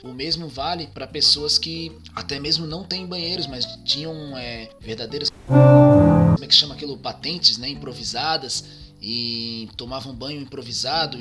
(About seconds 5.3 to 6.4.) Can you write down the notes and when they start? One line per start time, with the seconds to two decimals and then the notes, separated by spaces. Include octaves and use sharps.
5.48 C3 D4
5.92 E2 G#2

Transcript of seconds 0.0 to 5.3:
O mesmo vale para pessoas que até mesmo não têm banheiros, mas tinham é, verdadeiras,